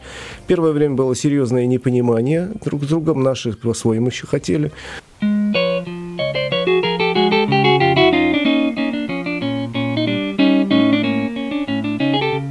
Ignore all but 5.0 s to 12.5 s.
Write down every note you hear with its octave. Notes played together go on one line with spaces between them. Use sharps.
G#3
F3 B4 C#5
F3
C#2 C#5 D#5
C5 D5
F3 B4 C#5
F#4 G#4
F3 G#4 A#4
G4 A4
G#3 F#4 G#4
G4 A4
C#3 G4
F#4 G#4
F2 F4 G4
E4 F#4
C#4 D#4 F4
D4
A#3 C#4 D#4
A#3 C#4 D#4
D4
F3 C#4
D4
A#2 C#4
A#2 C#4
D#4
G3 D4
G3 C#4 D#4
A2 C#4 D#4
D4
A#3 C#4
C#4
D4
A2 C#4
D4
C#3 C#4 D#4
G#4
G4 A4
C#3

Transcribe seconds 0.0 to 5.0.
Есть первое время было серьезное непонимание друг с другом, наши по-своему еще хотели,